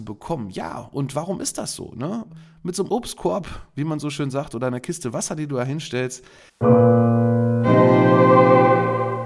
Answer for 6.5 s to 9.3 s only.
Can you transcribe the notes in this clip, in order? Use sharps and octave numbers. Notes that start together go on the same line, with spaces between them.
A#2 B4 D6
C3 F3 D#4 G4 C5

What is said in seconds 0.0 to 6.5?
bekommen. Ja, und warum ist das so? Ne? Mit so einem Obstkorb, wie man so schön sagt, oder einer Kiste Wasser, die du da hinstellst,